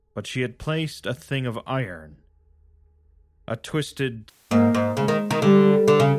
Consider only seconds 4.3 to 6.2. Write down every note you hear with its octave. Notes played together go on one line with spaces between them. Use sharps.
G#2 A#3
G#2
C#3 G#3
D#3
D#3
D3 G3
D3
C#3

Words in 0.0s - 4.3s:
but she had placed a thing of iron. A twisted